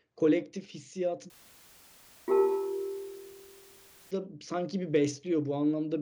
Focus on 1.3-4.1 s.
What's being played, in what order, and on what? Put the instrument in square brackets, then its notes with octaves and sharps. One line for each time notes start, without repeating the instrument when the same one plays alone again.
[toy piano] F4 G4 A#4 A5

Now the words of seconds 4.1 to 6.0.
da sanki bir besliyor. Bu anlamda